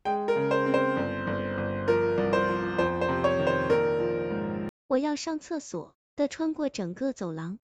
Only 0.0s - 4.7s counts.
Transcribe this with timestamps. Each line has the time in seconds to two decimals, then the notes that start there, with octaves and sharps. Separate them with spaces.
0.05 G#3 G5
0.28 A#4
0.36 C#3
0.51 C5
0.66 C4
0.74 C5
0.96 G1
1.27 G1
1.58 G1
1.87 F3 A#4
2.18 C2
2.33 C5
2.48 F3
2.78 F2 C5
3.01 C5
3.09 C3
3.24 C#5
3.39 D#3
3.47 C5
3.69 A#1 A#4
4.00 F3
4.30 G#2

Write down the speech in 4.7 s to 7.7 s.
我要上厕所的穿过整个走廊。